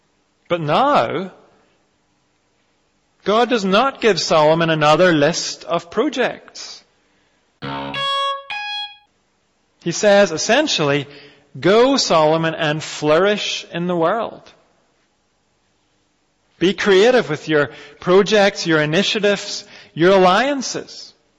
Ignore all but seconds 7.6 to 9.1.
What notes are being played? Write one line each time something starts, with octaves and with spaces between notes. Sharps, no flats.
C#2
C#5
G#5